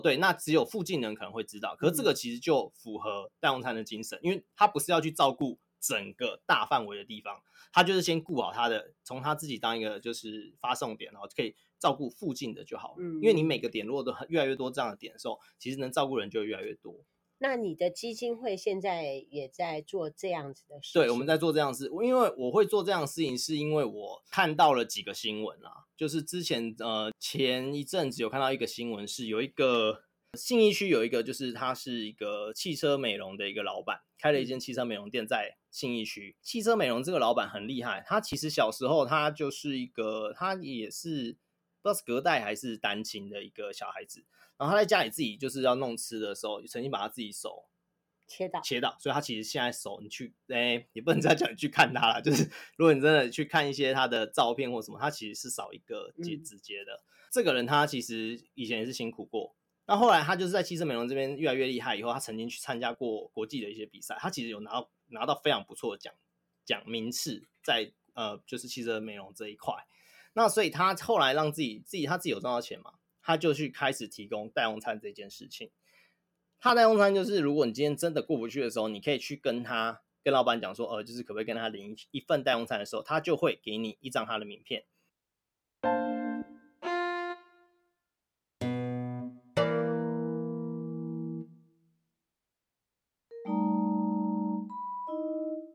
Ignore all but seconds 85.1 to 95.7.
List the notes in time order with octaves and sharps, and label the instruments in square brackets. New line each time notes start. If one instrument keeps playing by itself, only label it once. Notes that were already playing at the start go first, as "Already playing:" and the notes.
[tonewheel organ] A#3 D4 [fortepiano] C5 F5 A5
[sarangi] F4
[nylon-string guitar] B2
[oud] E3 A#3 D5
[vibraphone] A#4
G3 A3 D#4 D5 A#5
B5
D#4 E4 D#5